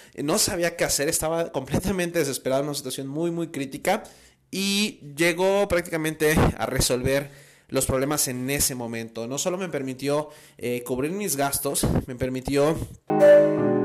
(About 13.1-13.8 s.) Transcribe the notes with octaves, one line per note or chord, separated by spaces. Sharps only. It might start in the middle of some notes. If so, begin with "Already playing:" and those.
Already playing: D#3 G#3 D#4 F#4
D5
B2 G#3 D4